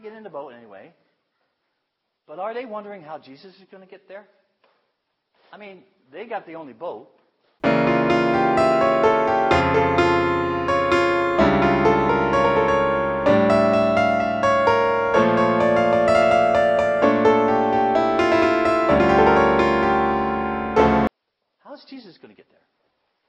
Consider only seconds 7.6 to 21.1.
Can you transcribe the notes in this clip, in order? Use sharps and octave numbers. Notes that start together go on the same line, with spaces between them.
C#3 E3 A#3 D5
F4
F4
G4
E5
C#5
A4
G4
F2 C#3 F3 F4
A4
F4
C#5
F4
C#2 C#3 G3 D4 E4
F4
A4
A#4
C#5
A#4
A4
C#5
A2 G3 D4 D5
E5
E5
F5
E5
C#5
A#4
A#2 F3 A3 C#5
C#5
D5
F5
D5
E5
F5
E5
F5
D5
D5
A#2 A3 D4 C#5
A4
G4
G4
E4
F4
E4
F4
E5
D2 D3 G3 C#4 D5
F4
G4
A4
A#4
C#5
F4
G4
D2 C#3 F3 A3 A4